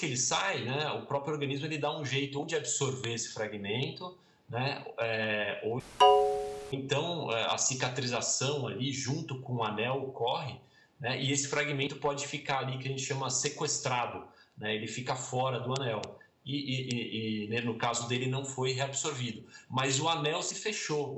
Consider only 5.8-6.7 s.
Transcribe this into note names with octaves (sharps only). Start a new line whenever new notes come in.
G#4 C#5 F#5 B5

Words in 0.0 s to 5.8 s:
que ele sai, né, o próprio organismo ele dá um jeito ou de absorver esse fragmento, né, é, ou